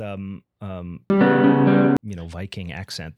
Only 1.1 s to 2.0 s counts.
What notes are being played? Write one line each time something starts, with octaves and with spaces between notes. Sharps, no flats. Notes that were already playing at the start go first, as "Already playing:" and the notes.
Already playing: G3
C#3 B3
C#3
G3